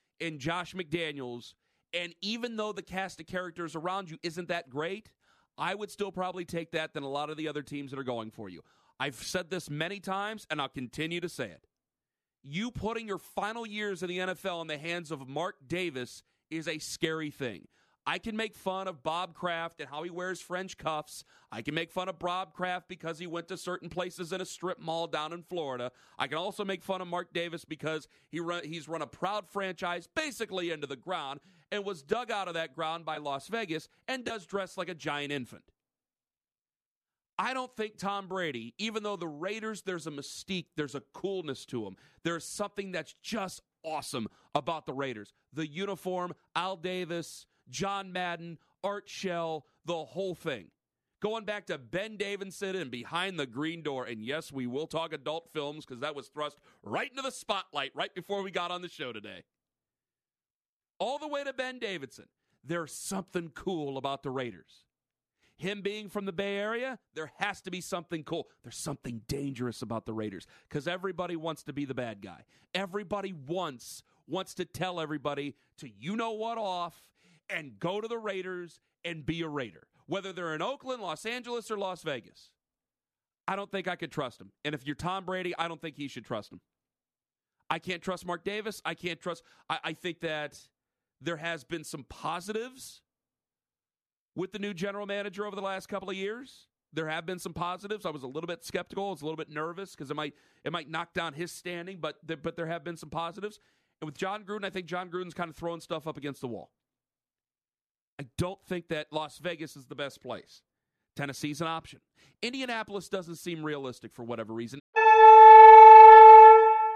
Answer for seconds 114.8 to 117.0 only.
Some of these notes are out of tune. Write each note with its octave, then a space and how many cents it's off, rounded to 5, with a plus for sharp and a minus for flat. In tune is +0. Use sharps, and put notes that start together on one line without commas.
A4 +25 A5 -20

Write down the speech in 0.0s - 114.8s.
and Josh McDaniels. And even though the cast of characters around you isn't that great, I would still probably take that than a lot of the other teams that are going for you. I've said this many times, and I'll continue to say it you putting your final years in the NFL in the hands of Mark Davis is a scary thing. I can make fun of Bob Kraft and how he wears French cuffs. I can make fun of Bob Kraft because he went to certain places in a strip mall down in Florida. I can also make fun of Mark Davis because he run, he's run a proud franchise basically into the ground and was dug out of that ground by Las Vegas and does dress like a giant infant. I don't think Tom Brady, even though the Raiders, there's a mystique, there's a coolness to them. There's something that's just awesome about the Raiders. The uniform, Al Davis, John Madden, Art Shell, the whole thing. Going back to Ben Davidson and Behind the Green Door. And yes, we will talk adult films because that was thrust right into the spotlight right before we got on the show today. All the way to Ben Davidson. There's something cool about the Raiders him being from the Bay Area, there has to be something cool. There's something dangerous about the Raiders because everybody wants to be the bad guy. Everybody wants wants to tell everybody to you know what off and go to the Raiders and be a Raider, whether they're in Oakland, Los Angeles, or Las Vegas. I don't think I could trust him. And if you're Tom Brady, I don't think he should trust him. I can't trust Mark Davis. I can't trust. I, I think that there has been some positives with the new general manager over the last couple of years. There have been some positives. I was a little bit skeptical. I was a little bit nervous because it might it might knock down his standing, but th- but there have been some positives. And with John Gruden, I think John Gruden's kind of throwing stuff up against the wall. I don't think that Las Vegas is the best place. Tennessee's an option. Indianapolis doesn't seem realistic for whatever reason.